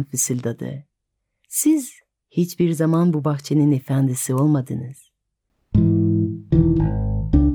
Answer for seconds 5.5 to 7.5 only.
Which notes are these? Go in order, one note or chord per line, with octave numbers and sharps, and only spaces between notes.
G#2 E3
E1 E2 D#3 E3
G#1
C#2 D4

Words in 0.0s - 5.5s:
fısıldadı. Siz hiçbir zaman bu bahçenin efendisi olmadınız.